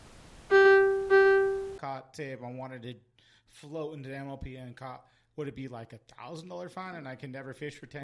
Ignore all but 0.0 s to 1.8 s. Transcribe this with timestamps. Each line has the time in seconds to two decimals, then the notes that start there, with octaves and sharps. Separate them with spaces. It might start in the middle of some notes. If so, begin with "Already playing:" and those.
0.51 G4
1.10 G4